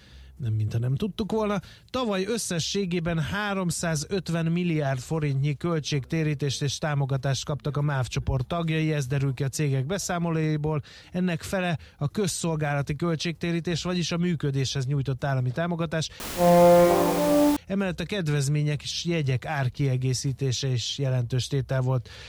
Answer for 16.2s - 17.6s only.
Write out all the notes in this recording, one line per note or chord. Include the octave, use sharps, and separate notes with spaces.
F3
G2
D4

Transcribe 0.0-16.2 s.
nem mintha nem tudtuk volna. Tavaly összességében 350 milliárd forintnyi költségtérítést és támogatást kaptak a MÁV csoport tagjai, ez derül ki a cégek beszámolóiból. Ennek fele a közszolgálati költségtérítés, vagyis a működéshez nyújtott állami támogatás.